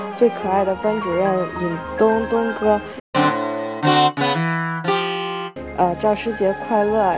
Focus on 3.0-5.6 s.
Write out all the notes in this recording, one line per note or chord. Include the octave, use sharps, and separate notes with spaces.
F#2 D3 C4
A2
D3 C4 F#4
C#3 B3
E3
F3 G4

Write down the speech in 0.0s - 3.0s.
最可爱的班主任尹东东哥，